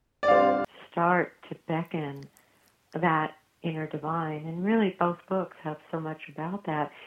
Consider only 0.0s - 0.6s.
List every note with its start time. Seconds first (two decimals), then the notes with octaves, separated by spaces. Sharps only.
0.23 D5
0.28 D3 G3 C4 F4 F5